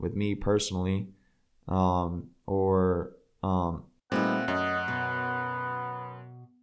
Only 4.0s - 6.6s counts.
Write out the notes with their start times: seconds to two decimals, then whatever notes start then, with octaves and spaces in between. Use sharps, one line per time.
4.12 A#2 G3 A3 B3 C4 D#4 F#5
4.48 F#2 C#4 D#5
4.88 B2 B3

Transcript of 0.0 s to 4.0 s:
with me personally, um, or um,